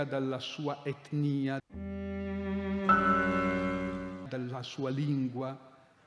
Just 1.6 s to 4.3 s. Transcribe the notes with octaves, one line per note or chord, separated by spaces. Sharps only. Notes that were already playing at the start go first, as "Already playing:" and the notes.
E2 G3
A1 F#2 E6 F#6